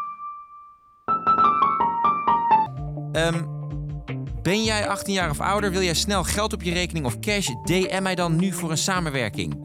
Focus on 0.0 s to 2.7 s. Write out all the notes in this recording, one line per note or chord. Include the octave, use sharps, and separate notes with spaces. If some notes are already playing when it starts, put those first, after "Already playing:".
Already playing: D6
E6
E6
E6
D6
C#6
A#5
D6
A#5
A5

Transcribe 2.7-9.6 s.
Ehm, ben jij 18 jaar of ouder? Wil jij snel geld op je rekening of cash? DM mij dan nu voor een samenwerking.